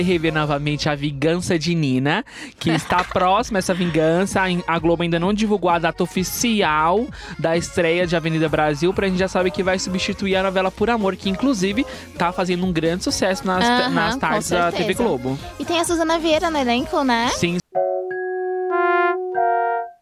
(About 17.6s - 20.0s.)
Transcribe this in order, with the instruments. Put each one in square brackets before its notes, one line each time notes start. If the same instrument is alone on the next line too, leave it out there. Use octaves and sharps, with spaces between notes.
[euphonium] F#4 [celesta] C#5 E5 F#5
[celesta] G#6
[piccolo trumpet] F4
[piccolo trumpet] A#4 [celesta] F5 F#5 G6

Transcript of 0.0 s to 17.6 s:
rever novamente a vingança de Nina, que está próxima essa vingança. A Globo ainda não divulgou a data oficial da estreia de Avenida Brasil, pra gente já saber que vai substituir a novela Por Amor, que inclusive tá fazendo um grande sucesso nas, Aham, nas tardes da TV. Globo. E tem a Suzana Vieira no elenco, né? Sim,